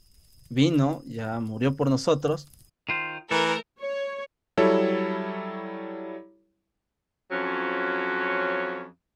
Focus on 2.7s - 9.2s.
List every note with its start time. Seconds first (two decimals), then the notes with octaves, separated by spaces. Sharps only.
2.89 D#3 F4 C5
3.31 E3 A3 A4 A#4
3.80 C#5
4.57 F#3 G3 E4 A4 C#5
7.32 F2 F3 F#3 C#4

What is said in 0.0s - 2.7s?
vino, ya murió por nosotros.